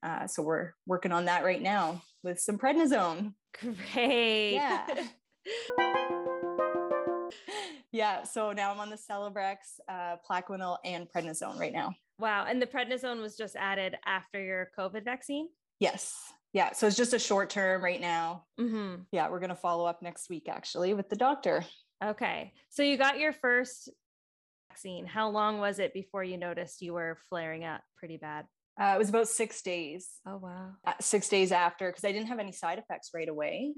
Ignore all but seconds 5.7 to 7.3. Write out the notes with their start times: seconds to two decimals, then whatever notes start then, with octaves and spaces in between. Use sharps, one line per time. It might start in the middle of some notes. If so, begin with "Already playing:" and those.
Already playing: B4
5.78 F4 G5 B5
5.94 C5 G#5 C6
6.10 F4
6.26 C5
6.43 F4
6.58 C5 D#5
6.75 F4
6.91 C5 D5
7.07 F4